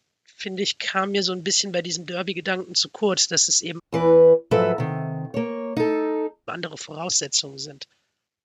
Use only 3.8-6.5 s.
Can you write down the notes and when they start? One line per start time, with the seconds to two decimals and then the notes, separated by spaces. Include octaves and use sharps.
3.92 E2 E3 B4
4.51 G#2 F3 F#3 A4 B4 E5
4.78 C3 D#3
5.34 A#3 C#5
5.77 D#4 A4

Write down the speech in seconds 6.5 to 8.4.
andere Voraussetzungen sind